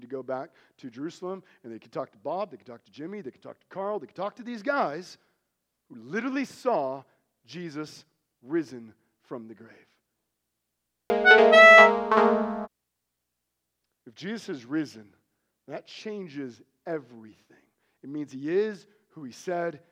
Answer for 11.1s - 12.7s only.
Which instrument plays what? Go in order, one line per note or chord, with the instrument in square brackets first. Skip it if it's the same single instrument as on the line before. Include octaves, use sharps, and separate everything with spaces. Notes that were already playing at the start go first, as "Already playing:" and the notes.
Already playing: [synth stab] G#3 A#3
[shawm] F#5
[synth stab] A3
G#3 A#3
[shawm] E5
[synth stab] G#3 A#3
A3
G#3 A#3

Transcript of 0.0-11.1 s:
to go back to Jerusalem and they could talk to Bob, they could talk to Jimmy, they could talk to Carl, they could talk to these guys who literally saw Jesus risen from the grave.